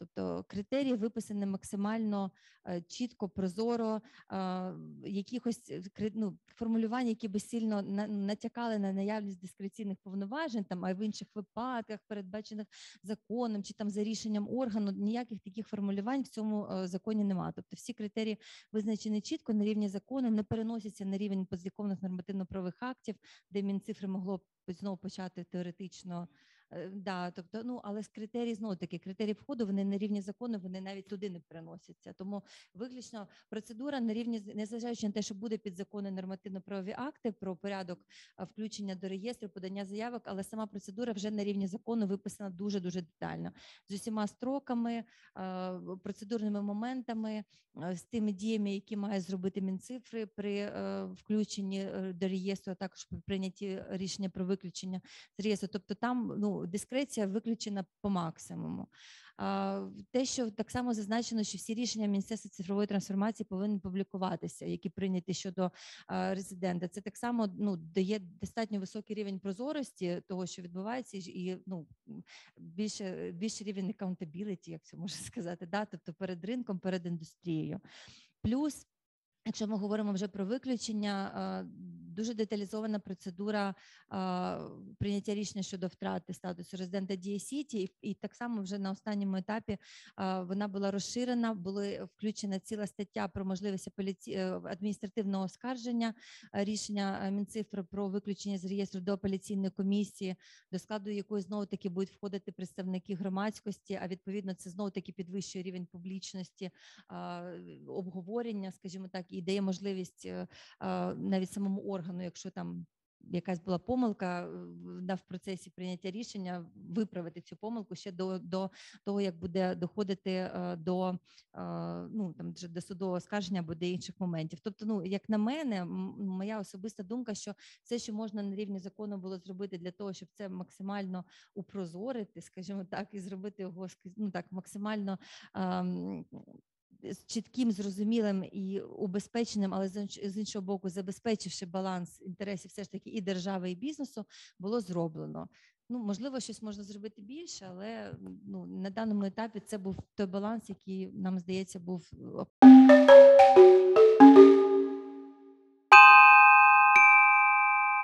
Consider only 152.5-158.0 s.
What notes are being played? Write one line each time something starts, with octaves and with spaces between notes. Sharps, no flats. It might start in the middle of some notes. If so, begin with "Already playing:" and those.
C4
D5
C#5
G5
F#4
A4
C#4
G4
G#5 C6 D#6 G6 D#7 E7
D7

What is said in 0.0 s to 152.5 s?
тобто критерії виписані максимально е, чітко, прозоро, якихось е, ну, формулювань, які би сильно натякали на наявність дискреційних повноважень, там а в інших випадках, передбачених законом чи там за рішенням органу, ніяких таких формулювань в цьому е, законі немає. Тобто всі критерії визначені визначені чітко на рівні закону, не переносяться на рівень позиковних нормативно-правових актів, де Мінцифри могло б знову почати теоретично да, тобто, ну але з критерії знову таки критерії входу вони на рівні закону, вони навіть туди не переносяться. Тому виключно процедура на рівні незважаючи на те, що буде підзаконні нормативно-правові акти про порядок включення до реєстру, подання заявок, але сама процедура вже на рівні закону виписана дуже дуже детально з усіма строками, процедурними моментами, з тими діями, які має зробити мінцифри при е, включенні е, до реєстру, а також при прийнятті рішення про виключення з реєстру. Тобто там ну дискреція виключена по максимуму. Те, що так само зазначено, що всі рішення Міністерства цифрової трансформації повинні публікуватися, які прийняті щодо резидента. Це так само ну, дає достатньо високий рівень прозорості того, що відбувається, і ну більше більше рівень accountability, як це можна сказати, да? тобто перед ринком, перед індустрією. Плюс Якщо ми говоримо вже про виключення, дуже деталізована процедура прийняття рішення щодо втрати статусу резидента Дія Сіті, і так само вже на останньому етапі вона була розширена. Були включена ціла стаття про можливість е, адміністративного оскарження рішення Мінцифри про виключення з реєстру до апеляційної комісії, до складу якої знову таки будуть входити представники громадськості. А відповідно, це знову таки підвищує рівень публічності обговорення, скажімо так і дає можливість е, навіть самому органу, якщо там якась була помилка в процесі прийняття рішення, виправити цю помилку ще до до того, як буде доходити е, до е, ну там до судового скарження або до інших моментів. Тобто, ну як на мене, моя особиста думка, що все, що можна на рівні закону було зробити для того, щоб це максимально упрозорити, скажімо так, і зробити його ну так максимально ем, чітким, зрозумілим і убезпеченим, але з іншого боку, забезпечивши баланс інтересів, все ж таки і держави, і бізнесу, було зроблено. Ну, можливо, щось можна зробити більше, але ну на даному етапі це був той баланс, який нам здається був